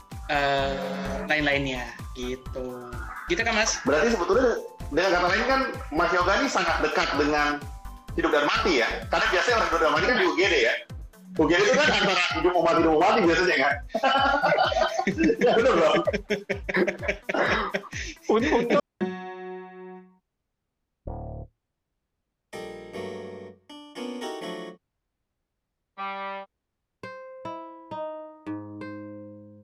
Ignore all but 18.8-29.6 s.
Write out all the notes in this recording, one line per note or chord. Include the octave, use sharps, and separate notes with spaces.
F#3
D1
A#1 G3 A4 D#5 D6
G2 F#3 A3 A#3
D4
A#3 B3 C#4 D4 F4
D#4 E4 F#4 G4 A4 A#4
F3 F#3 A3 D4 E4 F#4
G3
C5
E4
D#4
G#2
C5